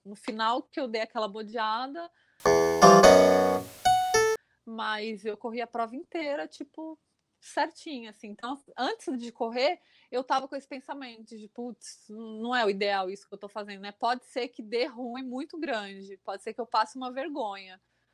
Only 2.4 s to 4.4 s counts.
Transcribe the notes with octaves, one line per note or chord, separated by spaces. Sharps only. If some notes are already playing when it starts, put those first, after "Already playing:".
E2
E3 F3 G3 F4
F#2 B3 C#4 D#5 F#5
F#5
A4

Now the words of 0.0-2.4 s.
No final que eu dei aquela bodeada,